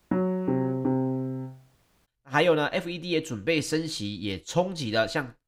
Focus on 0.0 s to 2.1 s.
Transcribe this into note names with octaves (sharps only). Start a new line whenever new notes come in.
F#3
C3
C3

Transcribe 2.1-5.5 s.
还有呢，FED 也准备升息，也冲击了像